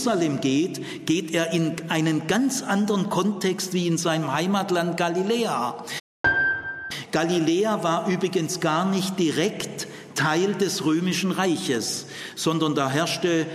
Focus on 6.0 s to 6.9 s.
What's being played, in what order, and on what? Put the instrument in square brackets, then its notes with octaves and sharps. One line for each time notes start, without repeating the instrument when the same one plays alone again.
[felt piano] G6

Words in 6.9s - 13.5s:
Galiläa war übrigens gar nicht direkt Teil des römischen Reiches, sondern da herrschte